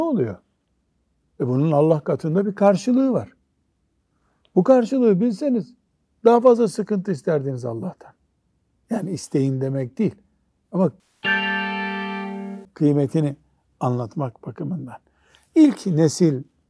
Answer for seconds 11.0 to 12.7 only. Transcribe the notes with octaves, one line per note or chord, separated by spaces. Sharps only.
G3 A#3 G4 A4 G5 G6 A6 F7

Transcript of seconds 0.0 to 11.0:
oluyor. E bunun Allah katında bir karşılığı var. Bu karşılığı bilseniz daha fazla sıkıntı isterdiniz Allah'tan. Yani isteyin demek değil. Ama